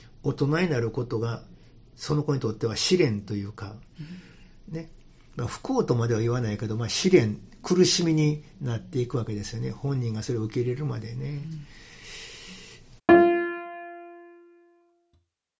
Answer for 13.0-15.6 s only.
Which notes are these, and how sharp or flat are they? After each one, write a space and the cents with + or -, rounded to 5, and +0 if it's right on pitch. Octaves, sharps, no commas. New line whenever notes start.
F4 -20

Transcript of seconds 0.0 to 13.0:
大人になることが、その子にとっては試練というか、ね。まあ、不幸とまでは言わないけど、まあ、試練、苦しみになっていくわけですよね。本人がそれを受け入れるまでね。